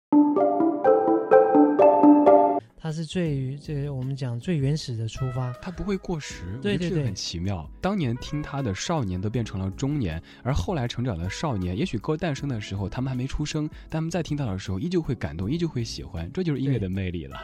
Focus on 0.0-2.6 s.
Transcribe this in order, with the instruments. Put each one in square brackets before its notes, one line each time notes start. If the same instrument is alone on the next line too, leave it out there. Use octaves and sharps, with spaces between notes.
[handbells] D4
G4 D5 F5
E4
A4 C5 G5
E4
A4 C5 G5
D4
G4 D5 F5 A5
D4
G4 D5 F5 A5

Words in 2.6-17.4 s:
它是最这我们讲最原始的出发，它不会过时，对对对，很奇妙。当年听他的少年都变成了中年，而后来成长的少年，也许歌诞生的时候他们还没出生，但他们在听到的时候依旧会感动，依旧会喜欢，这就是音乐的魅力了。